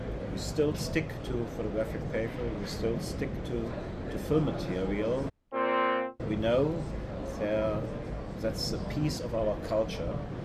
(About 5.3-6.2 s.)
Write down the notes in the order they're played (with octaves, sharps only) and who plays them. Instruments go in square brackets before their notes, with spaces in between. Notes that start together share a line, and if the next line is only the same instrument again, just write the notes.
[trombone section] A#2 C4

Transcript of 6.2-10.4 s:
We know that's a piece of our culture